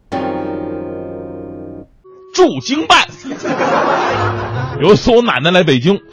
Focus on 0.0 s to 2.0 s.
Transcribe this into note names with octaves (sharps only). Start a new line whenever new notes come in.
F#2 D#3 F3 G3 C4 D#4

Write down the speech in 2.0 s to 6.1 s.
驻京办。有一次我奶奶来北京